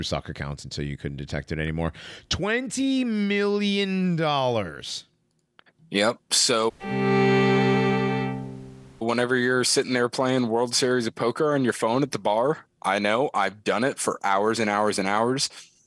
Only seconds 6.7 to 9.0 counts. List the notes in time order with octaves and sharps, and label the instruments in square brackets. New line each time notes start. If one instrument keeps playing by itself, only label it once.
[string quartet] C3 G3 G4 A4